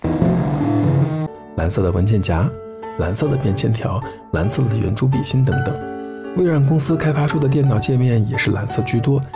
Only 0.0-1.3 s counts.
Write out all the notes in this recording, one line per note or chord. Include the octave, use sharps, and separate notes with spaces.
E2 D#3
G#1 B2 F3 A3
C2 D3
A2 D4
G2 C#3 E3
D#3